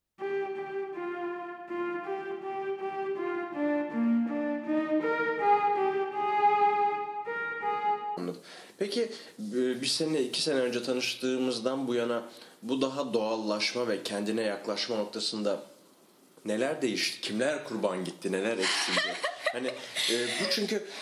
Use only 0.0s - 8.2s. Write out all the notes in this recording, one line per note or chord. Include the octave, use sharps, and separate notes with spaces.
G4
G4
F4
F4
G4
G4
G4
F4
D4
A#3
D4
D#4
A#4
G#4
G4
G#4
A#4
G#4